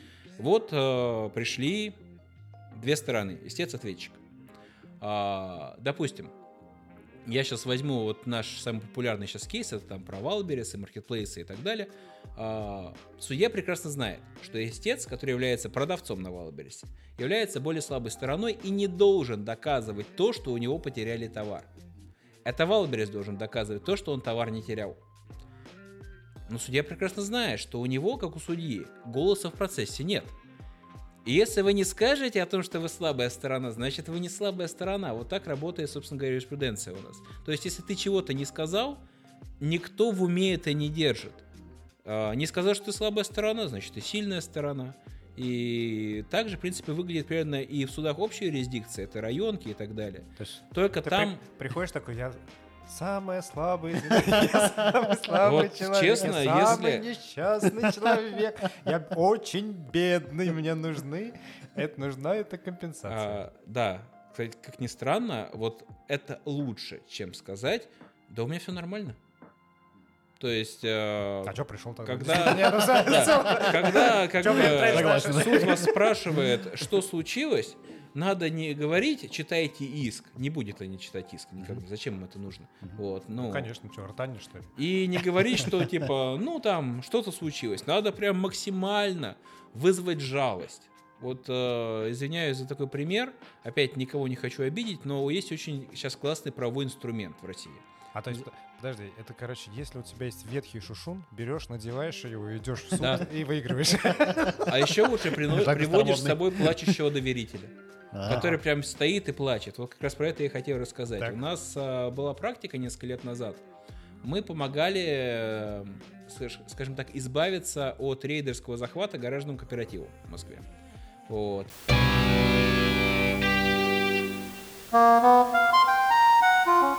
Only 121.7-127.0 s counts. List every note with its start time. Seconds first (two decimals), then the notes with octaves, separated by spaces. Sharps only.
121.89 C2 G2 B2 D5 G#5
123.43 G4
124.93 A#3
125.23 B3
125.54 F5
125.73 C6
125.88 G5
126.10 A#5
126.42 F#5
126.67 F4
126.82 C#4